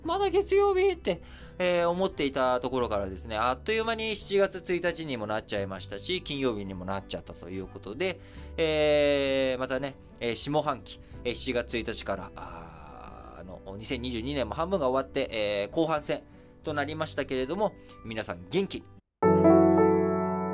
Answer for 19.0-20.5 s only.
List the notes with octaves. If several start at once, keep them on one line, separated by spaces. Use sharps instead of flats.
F#2 E3 A4
E4
F#4
A4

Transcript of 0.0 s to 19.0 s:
まだ月曜日？って、えー、思っていたところからですね、あっという間に7月1日にもなっちゃいましたし、金曜日にもなっちゃったということで、えー、またね、えー、下半期、え、7月1日から、2022年も半分が終わって、えー、後半戦 となりましたけれども、皆さん元気に、